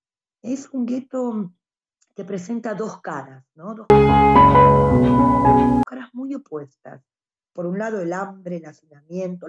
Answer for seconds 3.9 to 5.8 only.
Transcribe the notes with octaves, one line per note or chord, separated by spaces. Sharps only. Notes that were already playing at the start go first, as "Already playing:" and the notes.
Already playing: C#2 G#4 G#5
C#2
F#1 B5
B4 B5
G#3
B1
C#4
B1 G#4 G#5